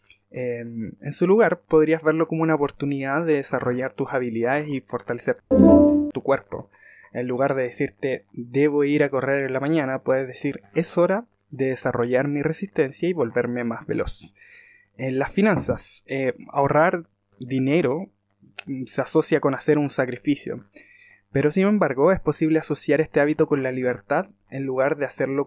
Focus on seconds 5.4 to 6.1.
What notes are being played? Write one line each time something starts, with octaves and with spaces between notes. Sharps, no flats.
C4
G3
E4
D4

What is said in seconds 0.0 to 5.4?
Em, en su lugar, podrías verlo como una oportunidad de desarrollar tus habilidades y fortalecer